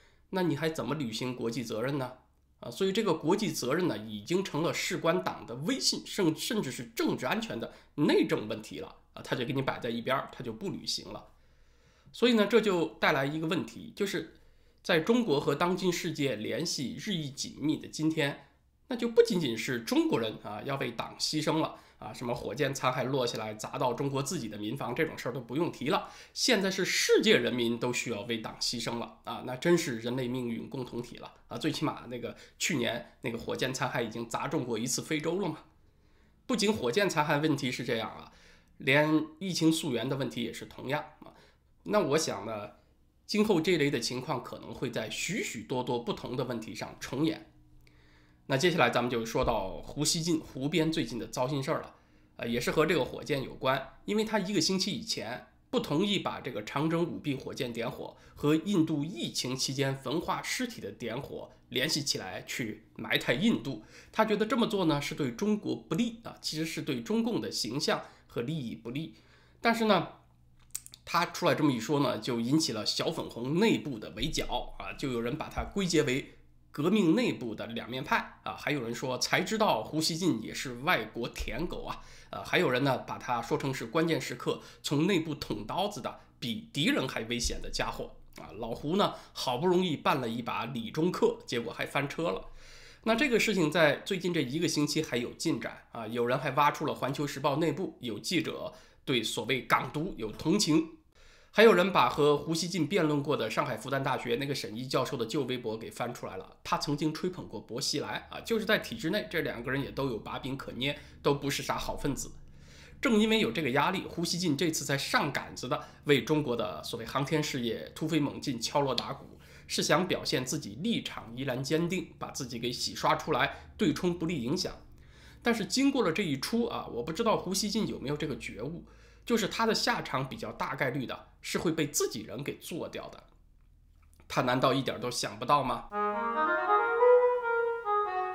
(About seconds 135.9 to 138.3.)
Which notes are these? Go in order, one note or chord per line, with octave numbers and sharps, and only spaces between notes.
G#3
A#3
D#4
F4
F#4
G#4
A#4
B4
B4
A#4
G#4
F#4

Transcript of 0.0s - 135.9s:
那你还怎么履行国际责任呢？啊，所以这个国际责任呢，已经成了事关党的威信，甚甚至是政治安全的内政问题了啊，他就给你摆在一边儿，他就不履行了。所以呢，这就带来一个问题，就是在中国和当今世界联系日益紧密的今天。那就不仅仅是中国人啊，要为党牺牲了啊，什么火箭残骸落下来砸到中国自己的民房这种事儿都不用提了。现在是世界人民都需要为党牺牲了啊，那真是人类命运共同体了啊！最起码那个去年那个火箭残骸已经砸中过一次非洲了嘛。不仅火箭残骸问题是这样啊，连疫情溯源的问题也是同样啊。那我想呢，今后这类的情况可能会在许许多多不同的问题上重演。那接下来咱们就说到胡锡进胡编最近的糟心事儿了，呃，也是和这个火箭有关，因为他一个星期以前不同意把这个长征五 B 火箭点火和印度疫情期间焚化尸体的点火联系起来去埋汰印度，他觉得这么做呢是对中国不利啊，其实是对中共的形象和利益不利，但是呢，他出来这么一说呢，就引起了小粉红内部的围剿啊，就有人把它归结为。革命内部的两面派啊，还有人说才知道胡锡进也是外国舔狗啊，呃，还有人呢把他说成是关键时刻从内部捅刀子的比敌人还危险的家伙啊。老胡呢好不容易办了一把理中客，结果还翻车了。那这个事情在最近这一个星期还有进展啊，有人还挖出了《环球时报》内部有记者对所谓港独有同情。还有人把和胡锡进辩论过的上海复旦大学那个沈毅教授的旧微博给翻出来了。他曾经吹捧过薄熙来啊，就是在体制内，这两个人也都有把柄可捏，都不是啥好分子。正因为有这个压力，胡锡进这次才上杆子的为中国的所谓航天事业突飞猛进敲锣打鼓，是想表现自己立场依然坚定，把自己给洗刷出来，对冲不利影响。但是经过了这一出啊，我不知道胡锡进有没有这个觉悟。就是他的下场比较大概率的是会被自己人给做掉的，他难道一点都想不到吗？